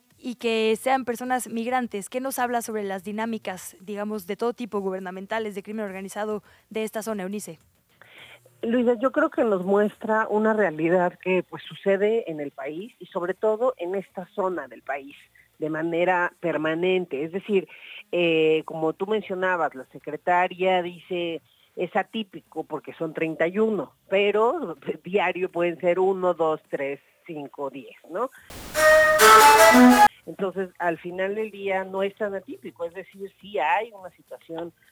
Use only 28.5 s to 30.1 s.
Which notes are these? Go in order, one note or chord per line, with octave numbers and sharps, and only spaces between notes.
D#5
A4
A5
E5
B3
G#5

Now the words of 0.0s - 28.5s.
y que sean personas migrantes? ¿Qué nos habla sobre las dinámicas, digamos, de todo tipo gubernamentales, de crimen organizado de esta zona, Eunice? Luisa, yo creo que nos muestra una realidad que pues sucede en el país y sobre todo en esta zona del país de manera permanente. Es decir, eh, como tú mencionabas, la secretaria dice es atípico porque son 31, pero diario pueden ser 1, 2, 3, 5, 10, ¿no?